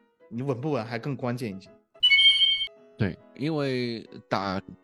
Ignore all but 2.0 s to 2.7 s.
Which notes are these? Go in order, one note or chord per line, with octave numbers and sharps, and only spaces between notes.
F#7
C#7
G7